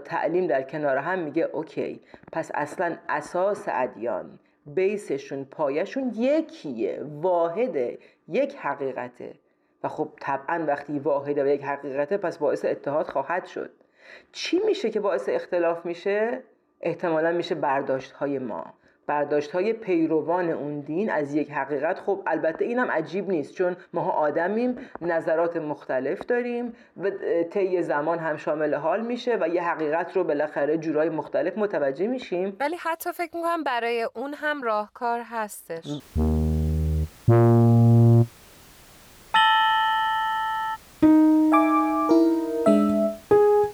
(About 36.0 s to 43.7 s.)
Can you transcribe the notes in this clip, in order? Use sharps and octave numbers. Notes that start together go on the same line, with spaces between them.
D#2
A#2
A5 E6 A6 A#6 F#7 G7
D#4
E5 G#5 D6
E4 A#4
G#3 D4 E5
G#4 G#5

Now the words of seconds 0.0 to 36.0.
تعلیم در کنار هم میگه اوکی پس اصلا اساس ادیان بیسشون پایشون یکیه واحده یک حقیقته و خب طبعا وقتی واحده و یک حقیقته پس باعث اتحاد خواهد شد چی میشه که باعث اختلاف میشه؟ احتمالا میشه برداشت های ما. برداشت های پیروان اون دین از یک حقیقت خب البته اینم عجیب نیست چون ما آدمیم نظرات مختلف داریم و طی زمان هم شامل حال میشه و یه حقیقت رو بالاخره جورای مختلف متوجه میشیم. ولی حتی فکر می‌کنم برای اون هم راهکار هستش.